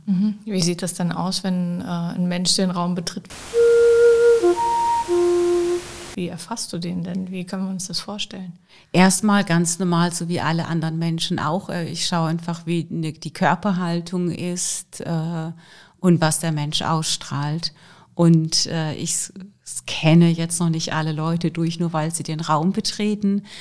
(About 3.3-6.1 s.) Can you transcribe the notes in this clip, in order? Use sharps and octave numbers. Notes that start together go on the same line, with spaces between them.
A#4
F4
A#5
F4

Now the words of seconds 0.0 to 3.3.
Mhm. Wie sieht das denn aus, wenn äh, ein Mensch den Raum betritt?